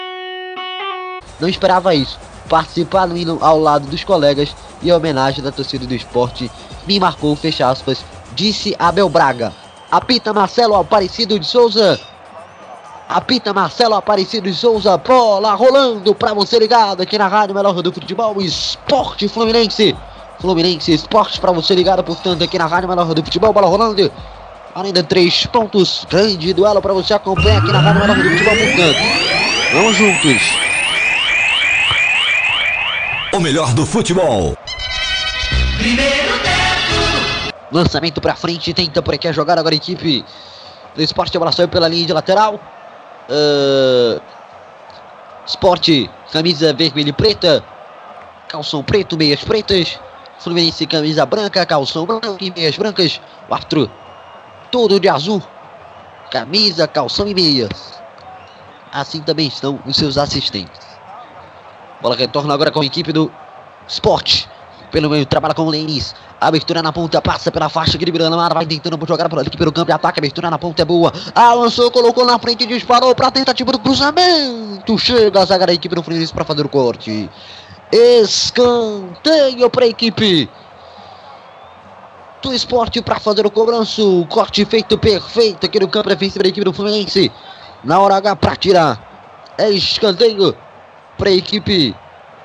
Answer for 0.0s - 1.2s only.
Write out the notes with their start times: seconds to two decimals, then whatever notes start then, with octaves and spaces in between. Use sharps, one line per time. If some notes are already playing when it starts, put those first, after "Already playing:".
Already playing: F#4
0.57 F#4
0.79 G4
0.90 F#4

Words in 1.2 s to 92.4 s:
Não esperava isso. Participar no hino ao lado dos colegas e a homenagem da torcida do esporte me marcou, fecha aspas, disse Abel Braga. Apita Marcelo Aparecido de Souza. Apita Marcelo Aparecido de Souza. Bola rolando pra você ligado aqui na Rádio Melhor do Futebol. Esporte Fluminense. Fluminense Esporte pra você ligado, portanto, aqui na Rádio Melhor do Futebol. Bola rolando. Ainda três pontos. Grande duelo pra você acompanhar aqui na Rádio Melhor do Futebol, portanto. Vamos juntos. O melhor do futebol. Primeiro tempo. Lançamento pra frente, tenta por aqui a jogada agora a equipe do esporte. A bola saiu pela linha de lateral. Uh, esporte, camisa vermelha e preta. Calção preto, meias pretas. Fluminense, camisa branca, calção branco e meias brancas. O árbitro, todo de azul. Camisa, calção e meias. Assim também estão os seus assistentes. Bola retorna agora com a equipe do Esporte. Pelo meio, trabalha com o Lenis. Abertura na ponta, passa pela faixa, equilibrando a vai tentando jogar por aqui pelo campo de ataque. Abertura na ponta é boa. Avançou, colocou na frente, disparou para tentativa do cruzamento. Chega a zaga da equipe do Fluminense para fazer o corte. Escanteio para a equipe do esporte para fazer o cobrança. Corte feito perfeito aqui no campo defensivo da equipe do Fluminense. Na hora H para tirar. É escanteio para a equipe